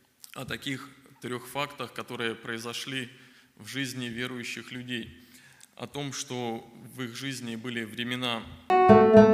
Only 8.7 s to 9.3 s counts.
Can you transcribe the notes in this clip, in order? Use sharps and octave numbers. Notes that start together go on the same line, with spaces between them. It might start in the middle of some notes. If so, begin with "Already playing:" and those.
Already playing: F#4
A3
A3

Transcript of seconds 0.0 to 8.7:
о таких трех фактах, которые произошли в жизни верующих людей. О том, что в их жизни были времена